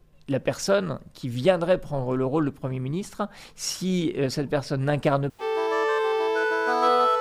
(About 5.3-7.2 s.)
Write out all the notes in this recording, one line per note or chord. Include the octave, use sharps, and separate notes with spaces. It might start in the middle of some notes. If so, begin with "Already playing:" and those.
G4 A4
E4
D5
C5
G4
E4
B4
E4
B3
B4 E5
A4